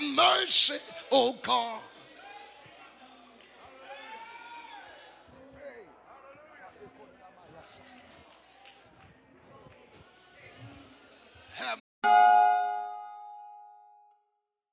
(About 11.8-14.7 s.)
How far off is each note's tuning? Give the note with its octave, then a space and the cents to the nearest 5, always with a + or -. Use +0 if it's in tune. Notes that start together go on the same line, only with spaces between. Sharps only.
G#4 +0 F#5 -40